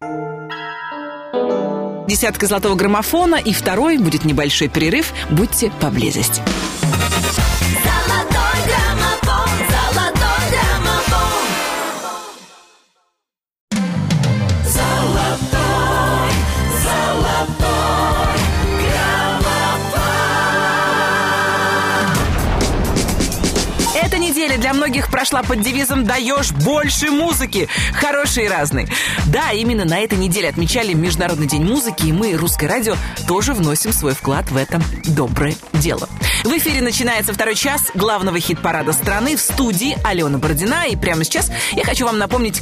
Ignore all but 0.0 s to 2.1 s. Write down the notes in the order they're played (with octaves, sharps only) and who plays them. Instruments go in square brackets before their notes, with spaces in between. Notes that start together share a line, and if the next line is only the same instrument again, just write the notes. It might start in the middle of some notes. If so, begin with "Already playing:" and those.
[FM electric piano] D#3 A4 F5
A#5 B5 E6 F6 G6 G#6
D4
G#3 B3
E3 G3 D4 A4